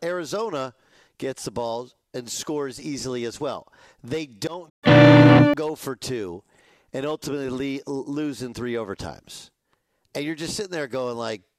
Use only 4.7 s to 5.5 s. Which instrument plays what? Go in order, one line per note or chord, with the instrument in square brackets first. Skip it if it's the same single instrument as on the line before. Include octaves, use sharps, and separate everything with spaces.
[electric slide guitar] B2 D#3 B3 [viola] D4 D5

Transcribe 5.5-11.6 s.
go for two and ultimately lose in three overtimes. And you're just sitting there going like